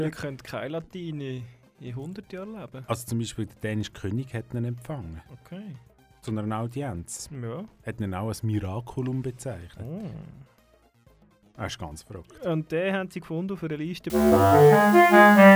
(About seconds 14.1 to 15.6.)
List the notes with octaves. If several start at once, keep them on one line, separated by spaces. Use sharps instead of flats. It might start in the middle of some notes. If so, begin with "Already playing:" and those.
D2
G2
D3
G#3
F4
G#3
G3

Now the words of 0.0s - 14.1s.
worden. Können kein Latein in, in 100 Jahren leben. Also zum Beispiel der dänische König hat ihn empfangen. Okay. Zu einer Audienz. Ja. Hat ihn auch als Miraculum bezeichnet. Oh. Er ist ganz verrückt. Und den haben sie gefunden auf einer Liste